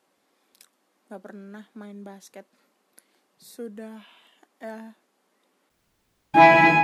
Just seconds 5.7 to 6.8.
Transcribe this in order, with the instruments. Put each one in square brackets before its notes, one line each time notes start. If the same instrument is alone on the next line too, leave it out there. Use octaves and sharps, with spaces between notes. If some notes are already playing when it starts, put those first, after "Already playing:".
[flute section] E4 [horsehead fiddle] G#5